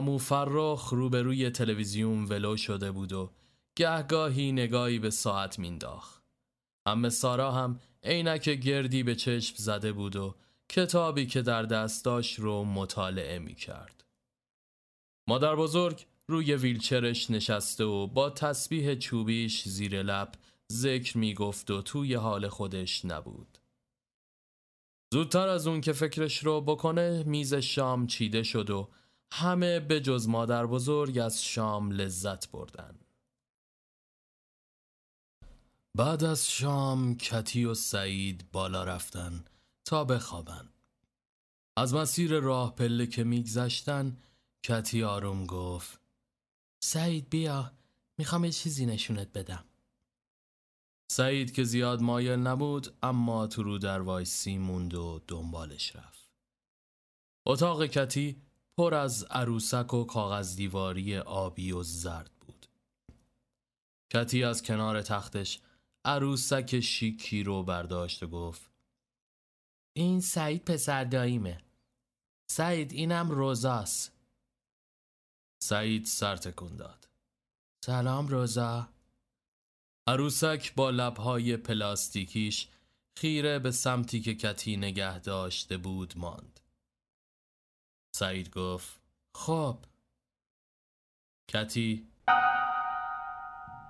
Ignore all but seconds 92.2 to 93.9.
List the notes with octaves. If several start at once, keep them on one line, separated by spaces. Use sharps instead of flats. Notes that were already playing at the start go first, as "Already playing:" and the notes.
F#5 G5 A#5 D#6 F6 F#6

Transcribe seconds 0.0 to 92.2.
موفرخ روبروی تلویزیون ولو شده بود و گهگاهی نگاهی به ساعت مینداخت. ام سارا هم عینک گردی به چشم زده بود و کتابی که در دست داشت رو مطالعه می کرد. مادر بزرگ روی ویلچرش نشسته و با تسبیح چوبیش زیر لب ذکر می گفت و توی حال خودش نبود. زودتر از اون که فکرش رو بکنه میز شام چیده شد و همه به جز مادر بزرگ از شام لذت بردن. بعد از شام کتی و سعید بالا رفتن تا بخوابن. از مسیر راه پله که میگذشتن کتی آروم گفت سعید بیا. می‌خوام یه چیزی نشونت بدم. سعید که زیاد مایل نبود اما تو رو در وایسی موند و دنبالش رفت. اتاق کتی پر از عروسک و کاغذ دیواری آبی و زرد بود. کتی از کنار تختش عروسک شیکی رو برداشت و گفت این سعید پسر داییمه. سعید اینم روزاست. سعید سر تکون داد. سلام روزا. عروسک با لبهای پلاستیکیش خیره به سمتی که کتی نگه داشته بود ماند. سعید گفت خب. کتی